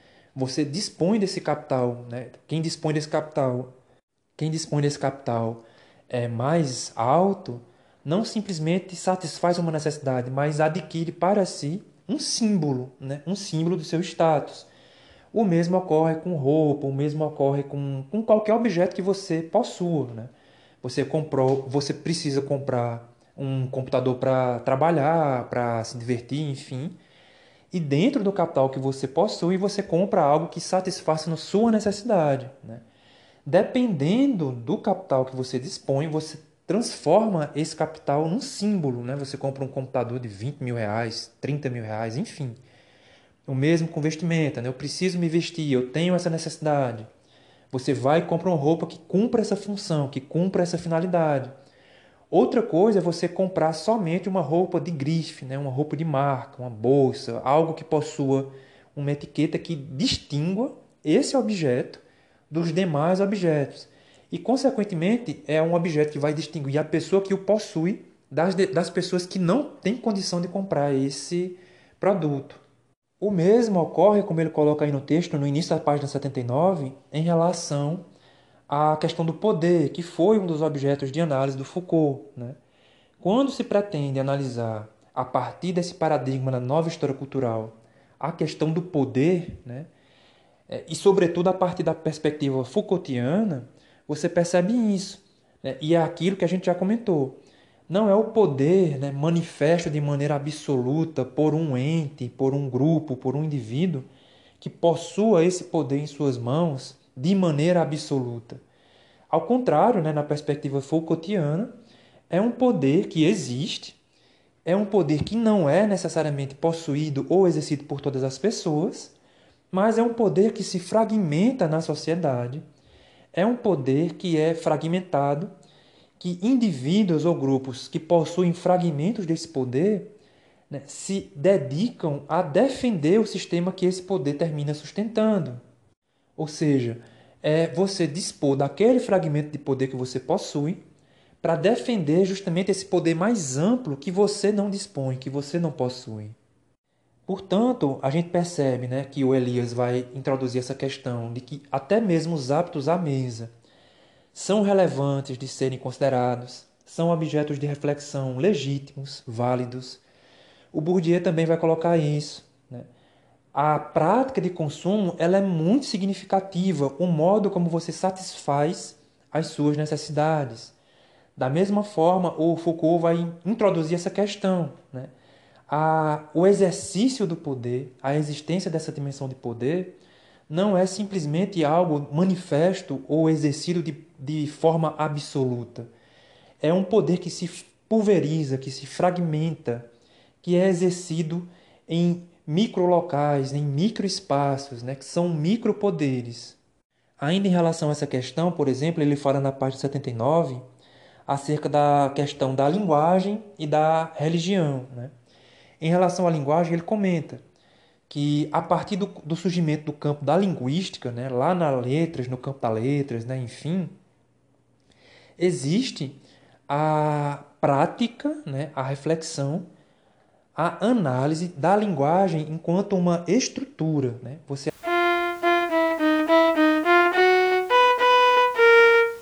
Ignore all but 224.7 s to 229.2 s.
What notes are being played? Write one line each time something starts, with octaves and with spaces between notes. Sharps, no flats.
F4
F4
E4
D#4
E4
D#4
F4
F#4
B4
B4
A#4